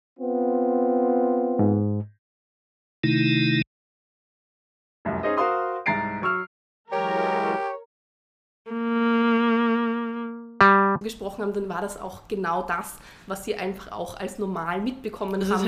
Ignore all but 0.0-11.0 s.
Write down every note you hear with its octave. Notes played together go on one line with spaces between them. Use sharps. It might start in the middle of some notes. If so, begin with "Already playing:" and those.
B3 C4 F4
G#2
C3 D#3 A3 D#4 E4
F1 C2 F#2
C#4 D#4 G#4 C5 D#5
F#4 A#4 C5 F5 C6 D#6
C2 G#2 A#5 A6 C7 D7
F#3 C#6 E6 F6
E3 F#3 G#3 G4 A#4 C#5
A#3
G3